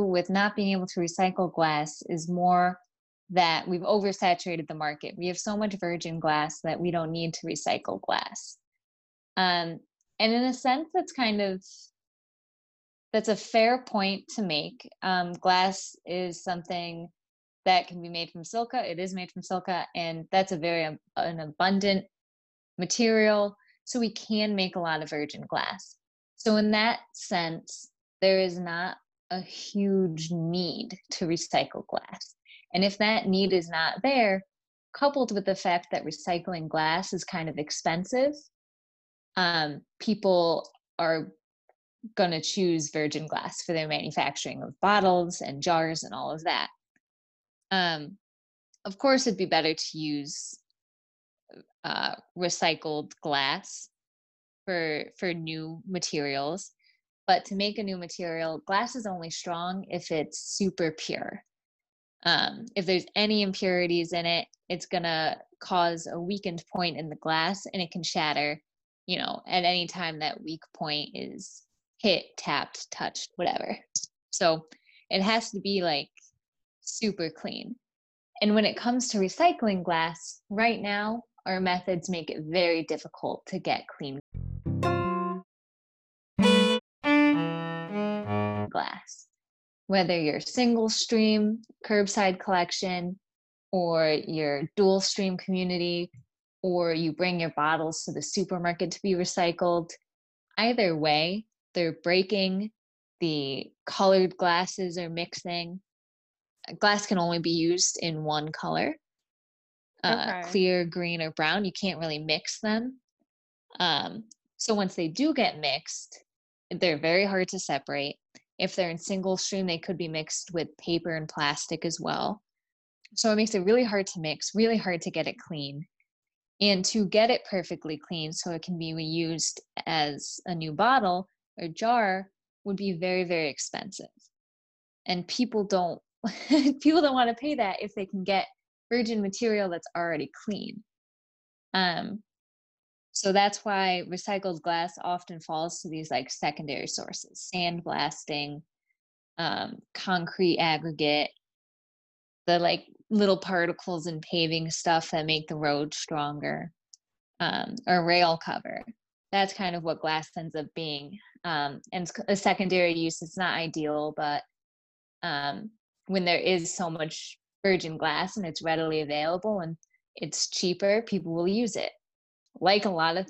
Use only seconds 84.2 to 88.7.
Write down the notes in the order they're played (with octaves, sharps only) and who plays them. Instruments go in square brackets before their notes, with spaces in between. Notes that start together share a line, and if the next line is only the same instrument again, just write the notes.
[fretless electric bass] F1
G2 C3 E3
[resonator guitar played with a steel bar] F4 C5
[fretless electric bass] F#3
[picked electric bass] G3 [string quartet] A3 B4
[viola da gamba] D4
E3
G#3
G#2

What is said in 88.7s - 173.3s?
glass. Whether you're single stream, curbside collection, or your dual stream community, or you bring your bottles to the supermarket to be recycled, either way, they're breaking, the colored glasses are mixing, glass can only be used in one color uh, clear green or brown you can't really mix them. Um, so once they do get mixed they're very hard to separate. If they're in single stream they could be mixed with paper and plastic as well. So it makes it really hard to mix really hard to get it clean. And to get it perfectly clean so it can be reused as a new bottle or jar would be very very expensive. And people don't people don't want to pay that if they can get virgin material that's already clean. Um, so that's why recycled glass often falls to these like secondary sources, sandblasting, um, concrete aggregate, the like little particles and paving stuff that make the road stronger, um, or rail cover. That's kind of what glass ends up being. Um, and a secondary use, it's not ideal, but um, when there is so much virgin glass and it's readily available and it's cheaper, people will use it. Like a lot of